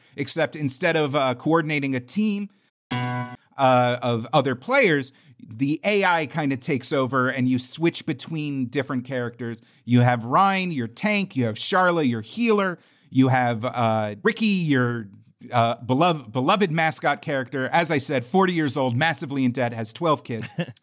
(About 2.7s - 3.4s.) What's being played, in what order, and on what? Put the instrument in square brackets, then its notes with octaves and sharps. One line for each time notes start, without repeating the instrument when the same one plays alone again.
[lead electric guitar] B2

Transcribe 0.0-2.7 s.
Except instead of uh, coordinating a team